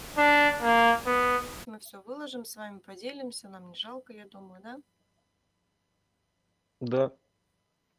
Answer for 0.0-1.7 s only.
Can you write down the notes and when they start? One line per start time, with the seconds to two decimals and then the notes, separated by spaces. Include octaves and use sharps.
0.18 D4
0.62 A#3
1.06 B3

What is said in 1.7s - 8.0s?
мы все выложим, с вами поделимся, нам не жалко, я думаю, да? Да.